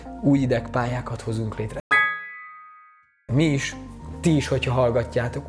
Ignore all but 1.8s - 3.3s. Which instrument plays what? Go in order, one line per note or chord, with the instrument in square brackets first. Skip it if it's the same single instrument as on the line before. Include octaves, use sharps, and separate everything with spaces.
[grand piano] D#6 G#6 B6 C#7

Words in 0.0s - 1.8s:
új idegpályákat hozunk létre.